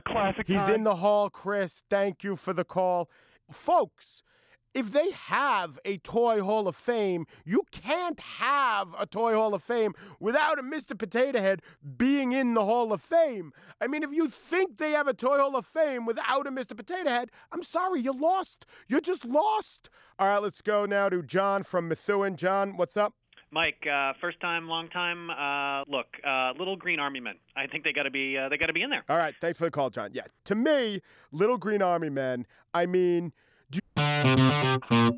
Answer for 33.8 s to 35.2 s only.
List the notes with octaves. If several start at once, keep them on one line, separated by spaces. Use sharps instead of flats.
D3
C3
C3
D3
C3
A#2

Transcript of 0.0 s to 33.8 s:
classic He's time. in the hall, Chris. Thank you for the call. Folks, if they have a Toy Hall of Fame, you can't have a Toy Hall of Fame without a Mr. Potato Head being in the Hall of Fame. I mean, if you think they have a Toy Hall of Fame without a Mr. Potato Head, I'm sorry, you're lost. You're just lost. All right, let's go now to John from Methuen. John, what's up? Mike, uh, first time, long time. Uh, look, uh, little green army men. I think they got to be. Uh, they got to be in there. All right, thanks for the call, John. Yeah, to me, Little Green Army Men, I mean, do